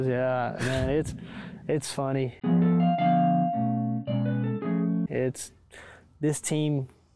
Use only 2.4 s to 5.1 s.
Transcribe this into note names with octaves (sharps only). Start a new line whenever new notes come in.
F3 B3 G#4
A4
F5
D3 F3 B3 F5
B2 A3 C#4
B2 G#3 C#4 D5
B4
A4
F3 A3 C#4 G#4